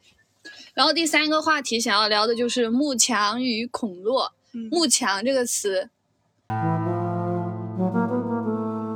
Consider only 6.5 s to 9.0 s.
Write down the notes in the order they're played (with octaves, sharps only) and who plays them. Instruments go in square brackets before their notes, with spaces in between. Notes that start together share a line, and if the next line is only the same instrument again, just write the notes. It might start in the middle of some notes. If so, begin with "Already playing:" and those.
Already playing: [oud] A2
[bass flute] E3
F3
F#3
A#3
B3
A#3
A3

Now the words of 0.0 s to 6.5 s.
然后第三个话题想要聊的就是慕强与孔洛。慕强这个词，